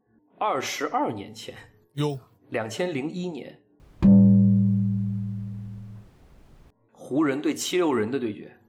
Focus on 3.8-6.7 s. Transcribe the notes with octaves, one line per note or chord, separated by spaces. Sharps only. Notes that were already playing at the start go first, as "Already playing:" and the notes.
A2 G3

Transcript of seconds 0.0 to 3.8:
二十二年前哟。两千零一年，